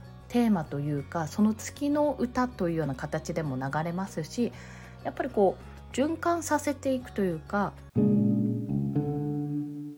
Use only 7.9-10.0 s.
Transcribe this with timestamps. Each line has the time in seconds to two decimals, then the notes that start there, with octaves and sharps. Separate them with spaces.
7.96 A#2 C#3 G#3 D4
8.69 C#2
8.96 D3